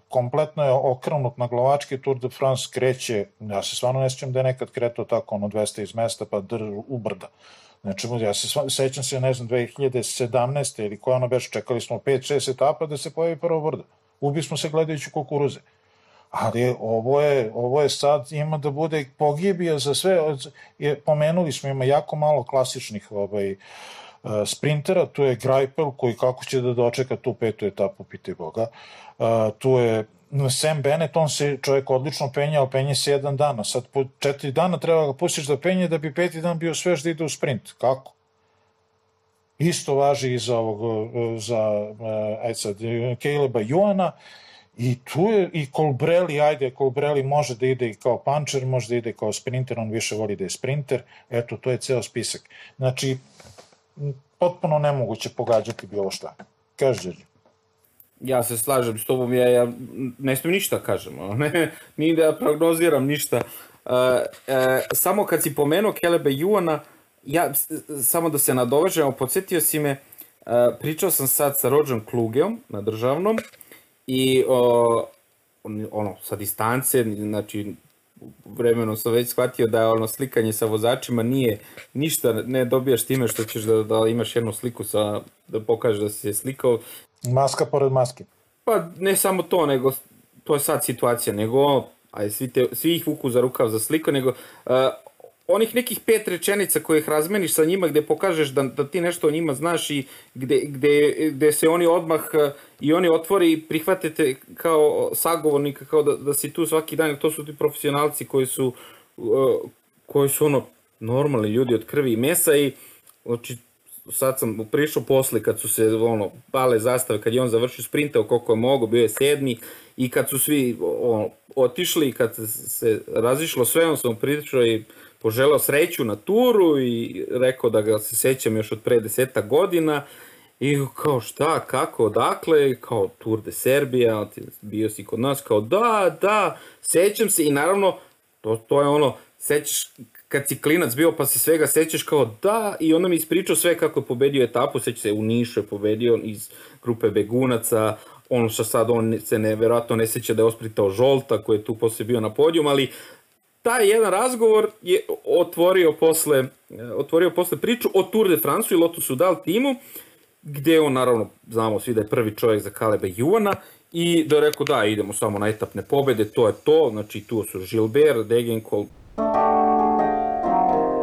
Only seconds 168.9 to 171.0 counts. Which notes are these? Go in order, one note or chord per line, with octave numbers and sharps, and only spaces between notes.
A3 D4
D4 F#4 G4 D#5
G#4
C#5 D#5 F5 G5
F#3 C4 D#4 F4
C3 D#3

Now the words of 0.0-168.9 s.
kompletno je okrenut na glavački Tour de France, kreće, ja se stvarno ne sjećam da je nekad kretao tako, ono 200 iz mesta, pa dr, u brda. Znači, ja se sećam se, ne znam, 2017. ili koja ono beš, čekali smo 5-6 etapa da se pojavi prvo brdo. Ubi smo se gledajući kukuruze. Ali ovo je, ovo je sad, ima da bude pogibija za sve, je, pomenuli smo, ima jako malo klasičnih ovaj, uh, sprintera, tu je Greipel koji kako će da dočeka tu petu etapu, pite Boga. Uh, tu je Sam Bennett, on se čovjek odlično penjao, penje se jedan dana. Sad po četiri dana treba ga pustiš da penje da bi peti dan bio svež da ide u sprint. Kako? Isto važi i za ovog, za, aj sad, Caleba Juana, I tu je i Colbrelli, ajde, Colbrelli može da ide i kao puncher, može da ide kao sprinter, on više voli da je sprinter, eto, to je ceo spisak. Znači, potpuno nemoguće pogađati bilo šta. Kaže. Ja se slažem s tobom, ja, ja ne smijem ništa kažem, ne, ni da prognoziram ništa. Uh, uh, samo kad si pomenuo Kelebe Juana, ja, samo da se nadovežemo, podsjetio si me, uh, pričao sam sad sa Rođom Klugeom na državnom i uh, ono, sa distance, znači vremenom sam već shvatio da ono slikanje sa vozačima nije ništa, ne dobijaš time što ćeš da, da imaš jednu sliku sa, da pokažeš da si se slikao, Maska pored maske. Pa ne samo to, nego to je sad situacija, nego aj svi, te, svi ih vuku za rukav za sliku, nego uh, onih nekih pet rečenica koje ih razmeniš sa njima gde pokažeš da, da ti nešto o njima znaš i gde, gde, gde se oni odmah uh, i oni otvori i prihvate te kao sagovornika, kao da, da si tu svaki dan, to su ti profesionalci koji su, uh, koji su ono normalni ljudi od krvi i mesa i znači sad sam prišao posle kad su se ono pale zastave, kad je on završio sprintao koliko je mogo, bio je sedmi i kad su svi ono, otišli i kad se razišlo sve, on sam pričao i poželao sreću na turu i rekao da ga se sećam još od pre deseta godina I kao šta, kako, odakle, kao Tour de Serbia, bio si kod nas, kao da, da, sećam se. I naravno, to, to je ono, sećaš kad si klinac bio pa se svega sećaš kao da i onda mi ispričao sve kako je pobedio etapu, seća se u Nišu je pobedio iz grupe begunaca, ono što sad on se neverovatno ne seća da je ospritao Žolta koji je tu posle bio na podijum, ali taj jedan razgovor je otvorio posle, otvorio posle priču o Tour de France i Lotus Sudal timu, gde on naravno, znamo svi da je prvi čovjek za Kaleba Juana i da je rekao da idemo samo na etapne pobede, to je to, znači tu su Gilbert, Degenkolb,